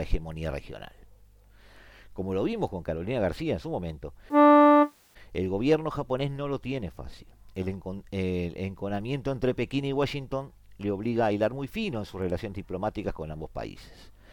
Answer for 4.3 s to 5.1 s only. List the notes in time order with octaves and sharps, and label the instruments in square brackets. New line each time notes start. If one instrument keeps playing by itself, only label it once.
[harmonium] D4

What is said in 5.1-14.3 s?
el gobierno japonés no lo tiene fácil. El, el enconamiento entre Pekín y Washington le obliga a hilar muy fino en sus relaciones diplomáticas con ambos países.